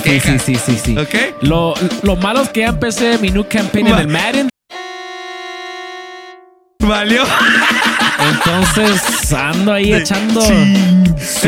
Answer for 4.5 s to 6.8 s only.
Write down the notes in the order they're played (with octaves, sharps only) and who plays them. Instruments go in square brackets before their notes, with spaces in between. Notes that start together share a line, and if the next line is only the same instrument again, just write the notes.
[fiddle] F4 F#4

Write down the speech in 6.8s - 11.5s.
Valió. Entonces ando ahí echando. Sí.